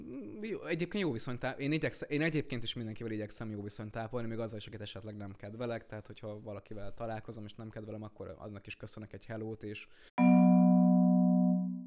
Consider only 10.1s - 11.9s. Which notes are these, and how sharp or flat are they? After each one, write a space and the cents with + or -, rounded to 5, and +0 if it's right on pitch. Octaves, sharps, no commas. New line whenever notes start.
F#3 -20 B3 +0 D#5 -40